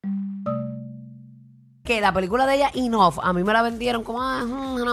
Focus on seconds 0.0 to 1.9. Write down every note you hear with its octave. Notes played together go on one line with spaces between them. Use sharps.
G3
C3 A3 D5 D#6 E6